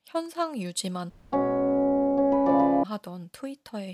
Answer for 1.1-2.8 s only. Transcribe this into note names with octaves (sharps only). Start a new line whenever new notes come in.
B2 G#3 C#4
C#4
B4
C#3 F3 A3 D5
B4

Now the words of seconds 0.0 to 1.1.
현상 유지만